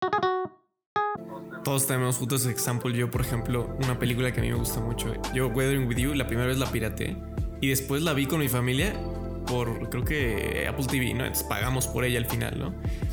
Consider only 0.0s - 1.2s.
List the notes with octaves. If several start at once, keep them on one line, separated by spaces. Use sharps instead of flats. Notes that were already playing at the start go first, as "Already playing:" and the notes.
F#4
G#4
F#4
G#4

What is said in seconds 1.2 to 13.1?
todos tenemos juntos example. Yo, por ejemplo, una película que a mí me gusta mucho. Yo, Weathering with You, la primera vez la pirateé. Y después la vi con mi familia por, creo que Apple TV, ¿no? Entonces pagamos por ella al final, ¿no?